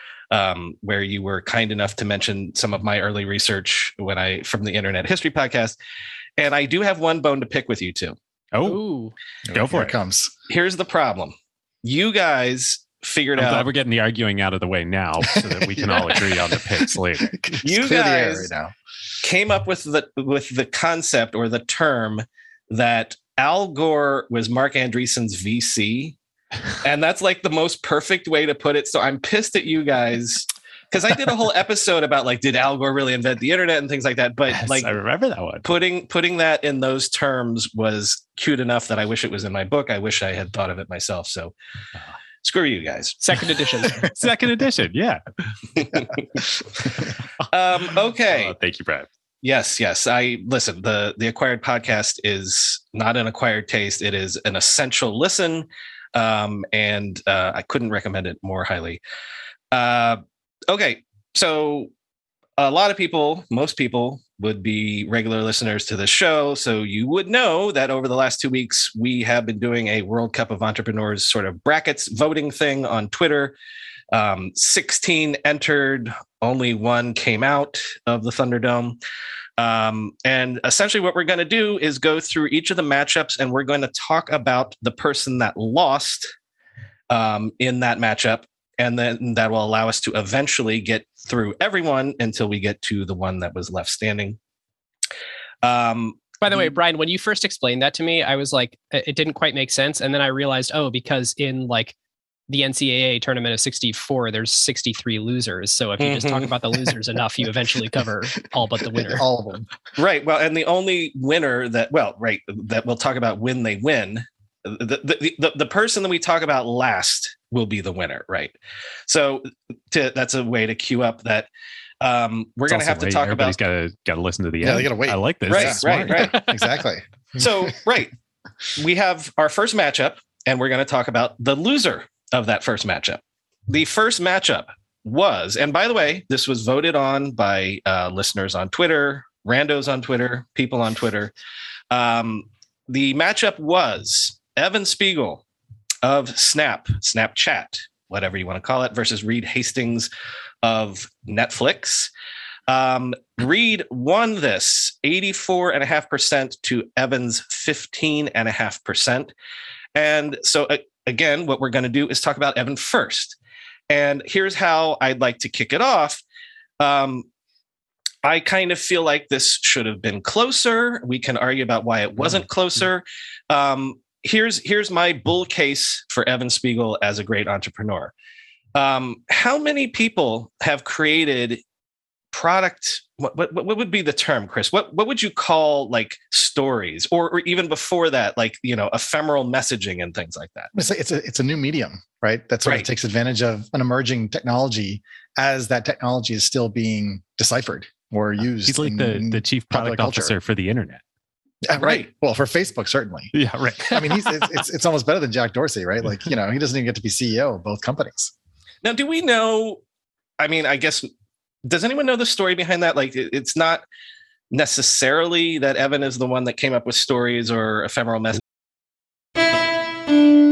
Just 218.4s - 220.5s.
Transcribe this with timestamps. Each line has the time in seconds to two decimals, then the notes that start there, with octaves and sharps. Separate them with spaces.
219.37 E4
220.07 D4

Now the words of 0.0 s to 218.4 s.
um, where you were kind enough to mention some of my early research when I from the Internet History podcast. And I do have one bone to pick with you two. Oh, Ooh. go for Here it. Comes. Here's the problem. You guys figured I'm out. Glad we're getting the arguing out of the way now, so that we can all agree on the picks later. you guys right now. came up with the with the concept or the term that Al Gore was Marc Andreessen's VC. And that's like the most perfect way to put it. So I'm pissed at you guys because I did a whole episode about like, did Al Gore really invent the internet and things like that? But yes, like, I remember that one. Putting putting that in those terms was cute enough that I wish it was in my book. I wish I had thought of it myself. So screw you guys. Second edition. Second edition. Yeah. um, okay. Oh, thank you, Brad. Yes, yes. I listen. the The acquired podcast is not an acquired taste; it is an essential listen, um, and uh, I couldn't recommend it more highly. Uh, okay, so a lot of people, most people, would be regular listeners to the show, so you would know that over the last two weeks we have been doing a World Cup of Entrepreneurs sort of brackets voting thing on Twitter. Um, 16 entered, only one came out of the Thunderdome. Um, and essentially, what we're going to do is go through each of the matchups and we're going to talk about the person that lost um, in that matchup. And then that will allow us to eventually get through everyone until we get to the one that was left standing. Um, By the way, Brian, when you first explained that to me, I was like, it didn't quite make sense. And then I realized, oh, because in like the NCAA tournament of 64, there's 63 losers. So if you just talk about the losers enough, you eventually cover all but the winner. All of them. Right. Well, and the only winner that, well, right, that we'll talk about when they win, the, the, the, the person that we talk about last will be the winner. Right. So to, that's a way to queue up that. Um, we're going to have to talk everybody's about. Everybody's got to got to listen to the yeah, end. they got to wait. I like this. Right, right, right. exactly. So, right, we have our first matchup, and we're going to talk about the loser of that first matchup. The first matchup was, and by the way, this was voted on by uh, listeners on Twitter, randos on Twitter, people on Twitter. Um, the matchup was Evan Spiegel of Snap, Snapchat, whatever you want to call it, versus Reed Hastings of Netflix. Um, Reed won this 84.5% to Evan's 15.5%. And so, uh, again, what we're going to do is talk about Evan first. And here's how I'd like to kick it off. Um, I kind of feel like this should have been closer. We can argue about why it wasn't mm-hmm. closer. Um, here's here's my bull case for Evan Spiegel as a great entrepreneur. Um, how many people have created product what, what, what would be the term chris? What what would you call like stories or, or even before that like you know ephemeral messaging and things like that? It's a it's a, it's a new medium right? That sort right. of takes advantage of an emerging technology as that technology is still being deciphered or uh, used he's like the the chief product officer for the internet right. right. Well, for Facebook, certainly. Yeah, right. I mean, he's it's, it's, it's almost better than Jack Dorsey, right? Like, you know, he doesn't even get to be CEO of both companies. Now, do we know? I mean, I guess does anyone know the story behind that? Like, it's not necessarily that Evan is the one that came up with stories or ephemeral mess.